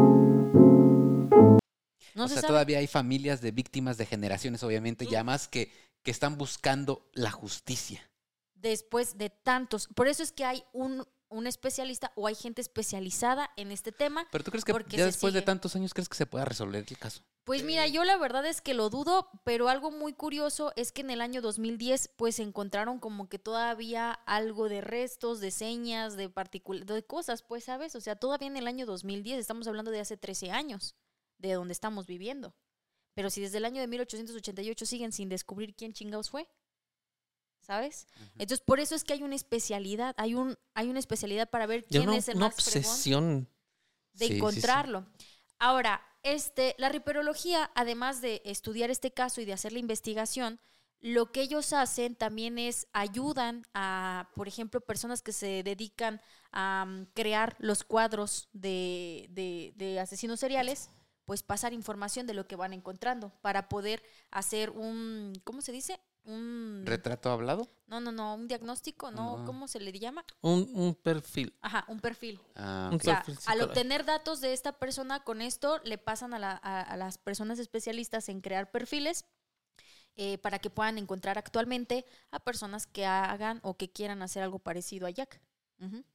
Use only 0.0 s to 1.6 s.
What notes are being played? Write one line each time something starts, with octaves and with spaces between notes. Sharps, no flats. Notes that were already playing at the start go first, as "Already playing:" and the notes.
Already playing: C#3 F#3 A3 C4 G#4
C#3 F#3 A3 C4
G#4
A2 G#3 C4 A4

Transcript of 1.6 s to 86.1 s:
No o se sea, sabe. todavía hay familias de víctimas de generaciones, obviamente, ya más que, que están buscando la justicia. Después de tantos. Por eso es que hay un, un especialista o hay gente especializada en este tema. Pero tú crees que ya después de tantos años crees que se pueda resolver el caso? Pues mira, yo la verdad es que lo dudo, pero algo muy curioso es que en el año 2010 pues encontraron como que todavía algo de restos, de señas, de de cosas, pues, ¿sabes? O sea, todavía en el año 2010, estamos hablando de hace 13 años, de donde estamos viviendo. Pero si desde el año de 1888 siguen sin descubrir quién chingados fue, ¿sabes? Entonces, por eso es que hay una especialidad, hay un hay una especialidad para ver quién es el una más obsesión. de Sí, sí, sí. encontrarlo. Ahora, este, la riperología, además de estudiar este caso y de hacer la investigación, lo que ellos hacen también es ayudan a, por ejemplo, personas que se dedican a mm, crear los cuadros de, de- de asesinos seriales, pues pasar información de lo que van encontrando para poder hacer un, ¿cómo se dice? Un, ¿Retrato hablado? no, no, no, un diagnóstico, ¿no? No. ¿Cómo se le llama? Un, un perfil. Ajá, un perfil. Ah, Un ok. O sea, Perfil al obtener datos de esta persona, con esto le pasan a, la- a- a las personas especialistas en crear perfiles eh, para que puedan encontrar actualmente a personas que hagan o que quieran hacer algo parecido a Jack. Ujú.